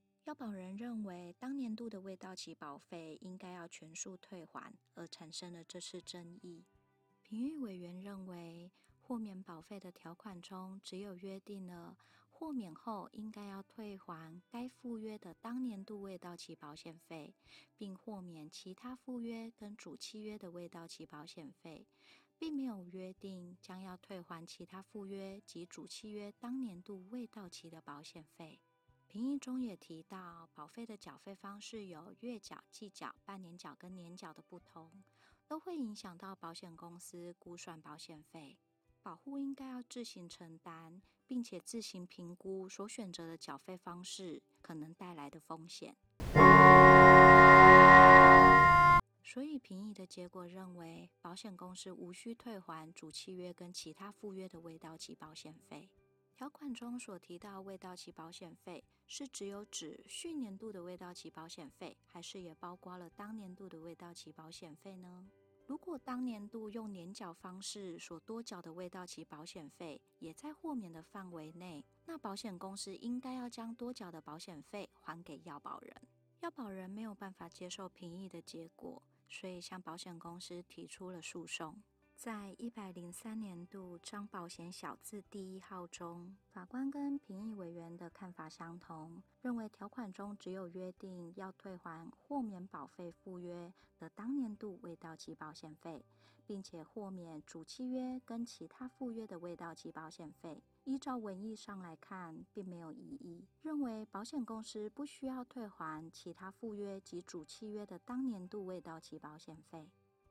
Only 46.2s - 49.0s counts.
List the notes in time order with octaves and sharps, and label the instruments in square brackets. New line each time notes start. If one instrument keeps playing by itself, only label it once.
[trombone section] F#2 F#3 [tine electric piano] D3 C#6 [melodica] F4 F5 [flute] A#6